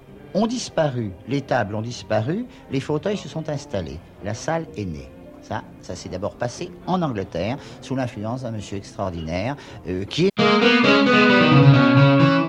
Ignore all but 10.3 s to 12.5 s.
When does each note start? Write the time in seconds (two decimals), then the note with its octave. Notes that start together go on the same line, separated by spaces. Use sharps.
10.39 G#3 A#3
10.61 A#3 B3
10.84 G#3 C#4
11.06 B3
11.13 G#3
11.29 G3
11.40 D#3
11.52 C#3
11.63 C#3
11.74 B2 C#4
11.97 C#3
12.20 E3